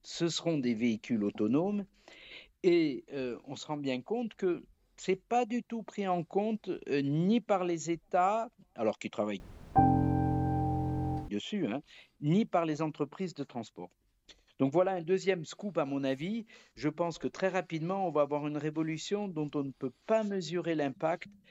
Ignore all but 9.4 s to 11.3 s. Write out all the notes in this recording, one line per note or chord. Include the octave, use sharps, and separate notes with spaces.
F1 G5